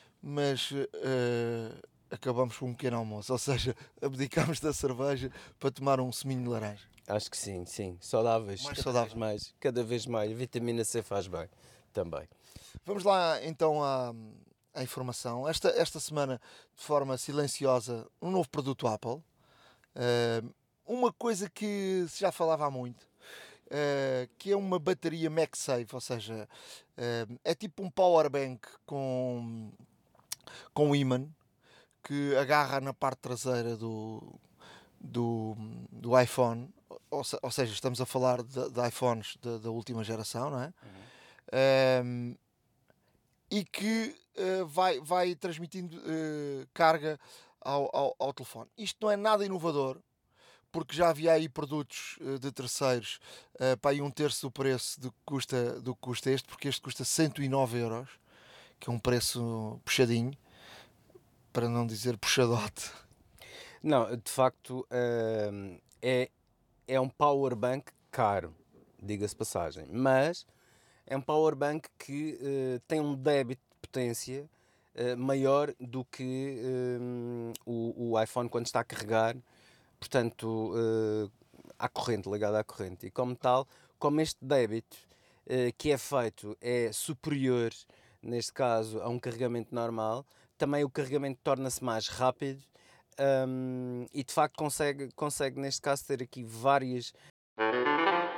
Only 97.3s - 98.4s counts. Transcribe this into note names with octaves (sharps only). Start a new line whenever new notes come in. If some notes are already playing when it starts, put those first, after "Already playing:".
A2
B2
D3
E3
G3
F3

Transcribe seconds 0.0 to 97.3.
mas uh, acabamos com um pequeno almoço, ou seja, abdicámos da cerveja para tomar um seminho de laranja. Acho que sim, sim. Saudáveis. Mais cada saudável. Vez mais, cada vez mais. A vitamina C faz bem também. Vamos lá então à, à informação. Esta, esta semana, de forma silenciosa, um novo produto Apple. Uh, uma coisa que se já falava há muito, uh, que é uma bateria MagSafe, ou seja, uh, é tipo um power bank com, com imã que agarra na parte traseira do, do, do iPhone, ou, ou, seja, estamos a falar de, de iPhones da, da, última geração, não é? Uhum. E que vai, vai transmitindo carga ao, ao, ao, telefone. Isto não é nada inovador, porque já havia aí produtos uh, de terceiros uh, para aí um terço do preço do que, custa, do que custa este, porque este custa 109 euros, que é um preço puxadinho, para não dizer puxadote. Não, de facto uh, é, é um power bank caro, diga-se passagem, mas é um power bank que tem um débito de potência Uh, maior do que uh, o, o, iPhone quando está a carregar, portanto, uh, à corrente, ligado à corrente. E como tal, como este débito que é feito é superior, neste caso, a um carregamento normal, também o carregamento torna-se mais rápido. Um, e de facto consegue, consegue neste caso ter aqui várias,